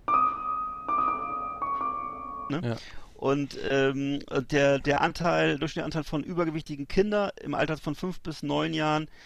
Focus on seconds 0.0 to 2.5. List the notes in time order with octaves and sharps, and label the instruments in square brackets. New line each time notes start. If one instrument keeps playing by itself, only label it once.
[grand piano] D6
D#6
D6
D#6
D6
C#6
D6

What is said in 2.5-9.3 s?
Ne? Ja. Und ähm, der, der Anteil, durchschnittliche Anteil von übergewichtigen Kindern im Alter von 5 bis 9 Jahren